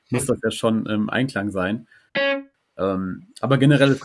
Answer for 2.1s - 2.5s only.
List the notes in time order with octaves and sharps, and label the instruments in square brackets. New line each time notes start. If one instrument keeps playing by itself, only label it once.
[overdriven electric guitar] C#4